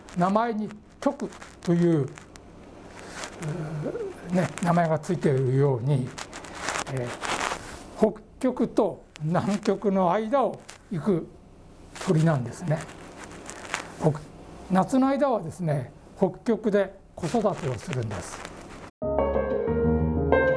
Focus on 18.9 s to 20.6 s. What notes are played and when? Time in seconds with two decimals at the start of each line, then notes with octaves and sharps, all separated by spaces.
19.02 C#2 D#5
19.18 G#3 C#5
19.35 G#3 C5
19.51 G#3 A#4
19.67 D#2 A#4
19.84 D#2
20.00 D#2
20.17 C#3
20.32 C5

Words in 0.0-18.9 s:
名前に極というね、名前がついているように、えー、北極と南極の間を行く鳥なんですね。夏の間はですね北極で子育てをするんです